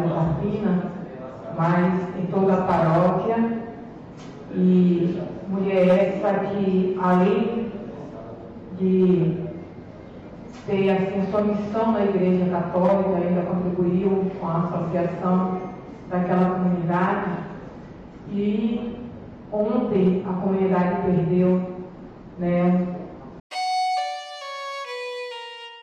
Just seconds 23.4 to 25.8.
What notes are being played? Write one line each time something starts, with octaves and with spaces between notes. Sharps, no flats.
F#5
D5
C#5
B4
A#4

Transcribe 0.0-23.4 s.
de Carpina, mas em toda a paróquia. E mulher essa que, além de ter assim, sua missão na Igreja Católica, ainda contribuiu com a associação daquela comunidade e ontem a comunidade perdeu, né?